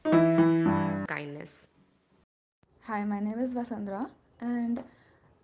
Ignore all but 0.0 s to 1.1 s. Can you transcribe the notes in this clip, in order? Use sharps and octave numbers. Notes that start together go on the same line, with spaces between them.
D#4
E3 E4
E3
G2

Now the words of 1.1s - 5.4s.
kindness. Hi, my name is Vasandra, and